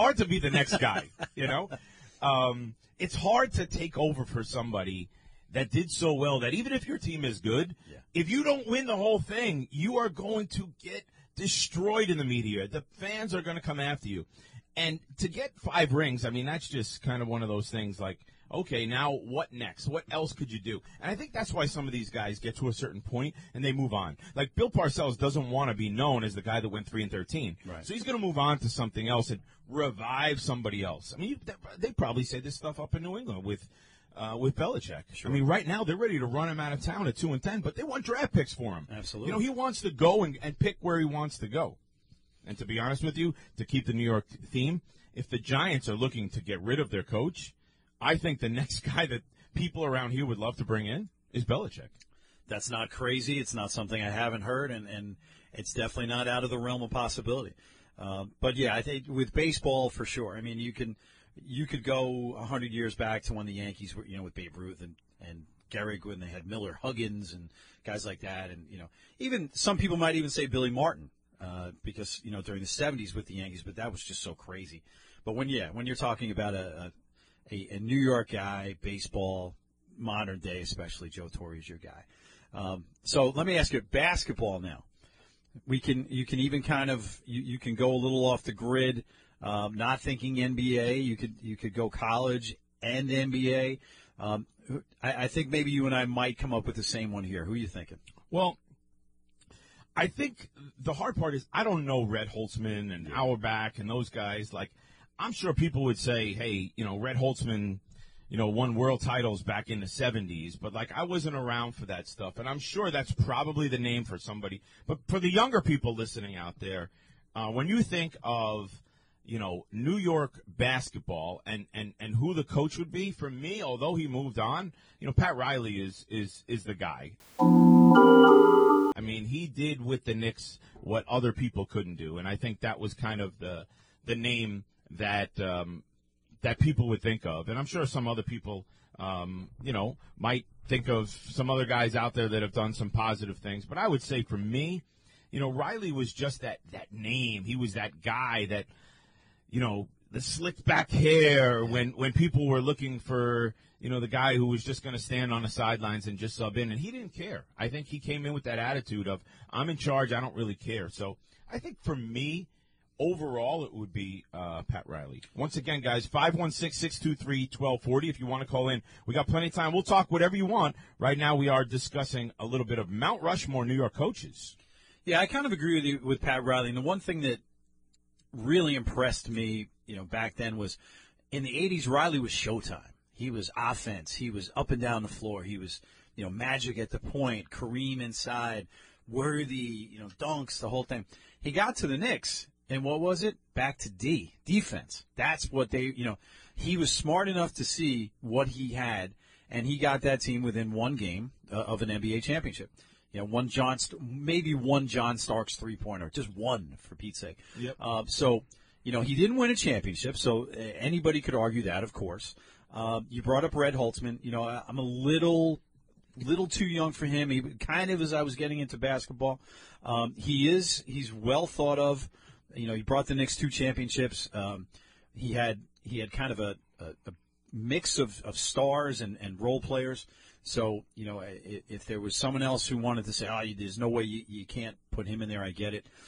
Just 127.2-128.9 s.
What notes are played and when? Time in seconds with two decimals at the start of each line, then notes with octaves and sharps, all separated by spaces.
127.40 F3 B3 D4 E4
127.96 C4 G4 A#4 B5
128.28 D4 G4 G#4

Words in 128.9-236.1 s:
I mean, he did with the Knicks what other people couldn't do. And I think that was kind of the, the name that, um, that people would think of. And I'm sure some other people, um, you know, might think of some other guys out there that have done some positive things. But I would say for me, you know, Riley was just that, that name. He was that guy that, you know, the slicked back hair when, when people were looking for, you know, the guy who was just going to stand on the sidelines and just sub in. And he didn't care. I think he came in with that attitude of, I'm in charge. I don't really care. So I think for me, overall, it would be uh, Pat Riley. Once again, guys, 516-623-1240 if you want to call in. We got plenty of time. We'll talk whatever you want. Right now, we are discussing a little bit of Mount Rushmore New York coaches. Yeah, I kind of agree with you with Pat Riley. And the one thing that really impressed me, you know, back then was in the '80s, Riley was Showtime. He was offense. He was up and down the floor. He was, you know, magic at the point, Kareem inside, worthy, you know, dunks, the whole thing. He got to the Knicks, and what was it? Back to D, defense. That's what they, you know, he was smart enough to see what he had and he got that team within one game uh, of an NBA championship. You know, one John, maybe one John Starks three pointer, just one for Pete's sake. Yep. Uh, so, you know, he didn't win a championship, so uh, anybody could argue that, of course. Uh, you brought up Red Holzman. You know, I'm a little little too young for him. He kind of as I was getting into basketball. Um, he is he's well thought of. You know, he brought the Knicks two championships. Um, he had he had kind of a, a, a mix of, of stars and, and role players. So you know, if, if there was someone else who wanted to say, "Oh, there's no way you, you can't put him in there," I get it.